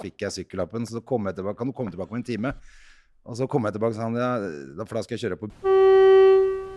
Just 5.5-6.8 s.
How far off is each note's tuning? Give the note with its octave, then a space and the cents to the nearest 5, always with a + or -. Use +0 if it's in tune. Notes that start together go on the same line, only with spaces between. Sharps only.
G4 -35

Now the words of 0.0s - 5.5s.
fikk jeg sykkellappen. Så kom jeg tilbake. Kan du komme tilbake om en time? Og så kom jeg tilbake og sa han, ja, for da skal jeg kjøre på